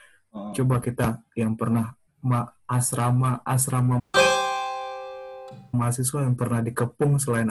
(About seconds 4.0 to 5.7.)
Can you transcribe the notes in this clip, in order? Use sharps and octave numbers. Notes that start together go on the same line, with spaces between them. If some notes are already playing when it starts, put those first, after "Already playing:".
G4 C5 G#5